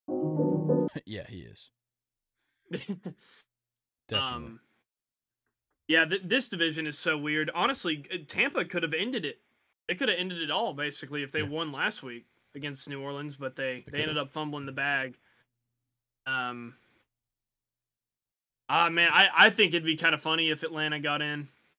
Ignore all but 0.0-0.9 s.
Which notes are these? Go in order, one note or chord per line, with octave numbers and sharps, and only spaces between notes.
C4 D#4 F#4
D#3
F#3 B3 D4
D#3
F#3 B3 D4